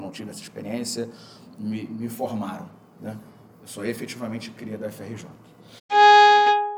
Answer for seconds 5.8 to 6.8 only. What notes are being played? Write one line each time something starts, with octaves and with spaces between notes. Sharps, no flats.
G#4